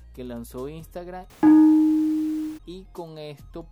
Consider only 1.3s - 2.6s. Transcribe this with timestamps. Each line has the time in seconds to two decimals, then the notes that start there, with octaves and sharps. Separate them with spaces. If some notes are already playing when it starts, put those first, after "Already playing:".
1.43 D#4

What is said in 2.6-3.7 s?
y con esto